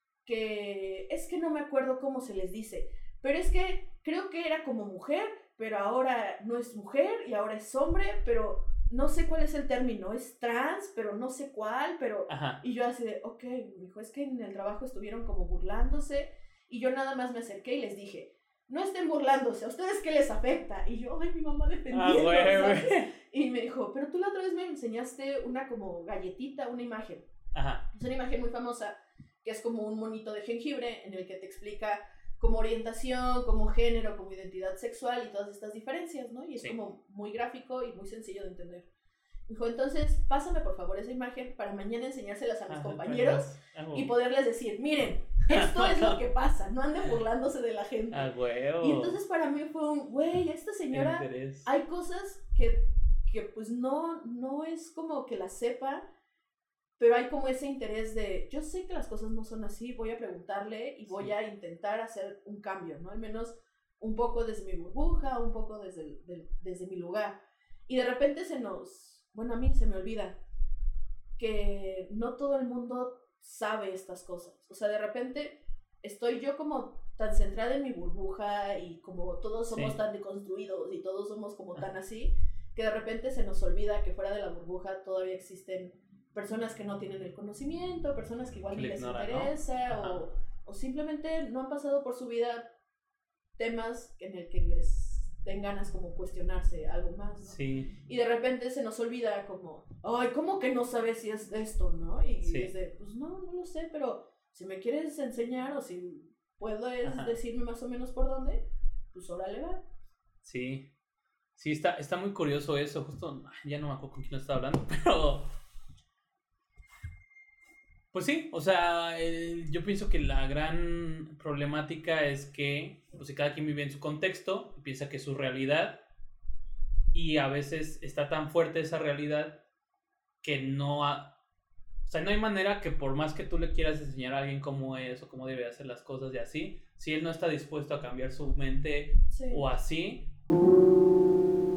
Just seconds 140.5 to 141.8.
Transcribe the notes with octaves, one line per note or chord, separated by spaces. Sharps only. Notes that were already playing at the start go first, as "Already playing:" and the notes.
Already playing: D#3 F3
F#3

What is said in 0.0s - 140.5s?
que es que no me acuerdo cómo se les dice, pero es que creo que era como mujer, pero ahora no es mujer y ahora es hombre, pero no sé cuál es el término, es trans, pero no sé cuál, pero... Ajá. Y yo así de, ok, me dijo, es que en el trabajo estuvieron como burlándose y yo nada más me acerqué y les dije, no estén burlándose, ¿a ustedes qué les afecta? Y yo, ay, mi mamá defendiendo, Ah. Y me dijo, pero tú la otra vez me enseñaste una como galletita, una imagen. Ajá. Es una imagen muy famosa que es como un monito de jengibre en el que te explica como orientación, como género, como identidad sexual y todas estas diferencias, ¿no? Y es Sí. como muy gráfico y muy sencillo de entender. Dijo, entonces, pásame por favor esa imagen para mañana enseñárselas a mis Ajá, compañeros Ah, y poderles decir, miren, Esto es lo que pasa, no anden burlándose de la gente. Ah, huevo. Y entonces para mí fue un, güey, esta señora, Interés. hay cosas que, que pues no, no es como que las sepa, pero hay como ese interés de, yo sé que las cosas no son así, voy a preguntarle y voy Sí. a intentar hacer un cambio, ¿no? Al menos un poco desde mi burbuja, un poco desde, el- del- desde mi lugar. Y de repente se nos, bueno, a mí se me olvida que no todo el mundo sabe estas cosas. O sea, de repente estoy yo como tan centrada en mi burbuja y como todos somos Sí. tan deconstruidos y todos somos como tan así, que de repente se nos olvida que fuera de la burbuja todavía existen personas que no tienen el conocimiento, personas que igual Que ni le les interesa o, o simplemente no han pasado por su vida temas en el que les den ganas como cuestionarse algo más, ¿no? Sí. Y de repente se nos olvida como, ay, ¿cómo que no sabes si es esto, no? Y Sí. es de, pues no, no lo sé, pero si me quieres enseñar o si puedes Ajá. decirme más o menos por dónde, pues órale va. Sí. Sí, está, está muy curioso eso. Justo, ya no me acuerdo con quién estaba hablando, pero. Pues sí, o sea, eh, yo pienso que la gran problemática es que, pues, si cada quien vive en su contexto, piensa que es su realidad, y a veces está tan fuerte esa realidad que no ha- o sea, no hay manera que por más que tú le quieras enseñar a alguien cómo es o cómo debe hacer las cosas y así, si él no está dispuesto a cambiar su mente Sí. o así,